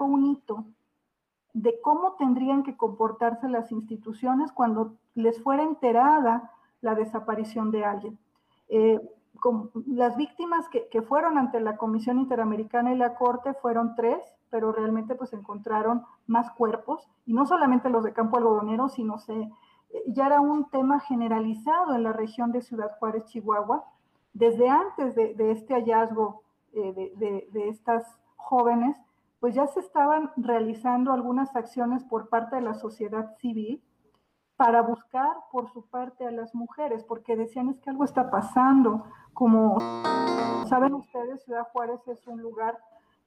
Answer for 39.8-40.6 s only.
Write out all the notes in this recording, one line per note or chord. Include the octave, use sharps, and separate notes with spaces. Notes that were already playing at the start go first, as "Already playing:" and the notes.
Already playing: A#2
C2 D#4
F4
A#2